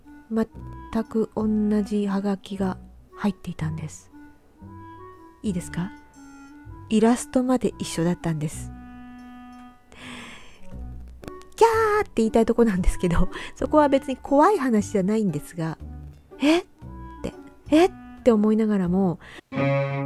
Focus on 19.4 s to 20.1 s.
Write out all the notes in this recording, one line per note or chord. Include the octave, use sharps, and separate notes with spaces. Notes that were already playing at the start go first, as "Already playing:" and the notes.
C#3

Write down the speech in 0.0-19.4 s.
全く同じハガキが入っていたんです。いいですか？イラストまで一緒だったんです。キャーって言いたいとこなんですけどそこは別に怖い話じゃないんですがえ？ってえ？って思いながらも